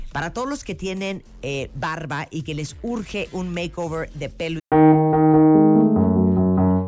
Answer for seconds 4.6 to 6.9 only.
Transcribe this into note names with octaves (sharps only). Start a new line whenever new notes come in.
D#3
D#3
D#3
D#3
G#3
A3
F#2
F#3
F#2
F#2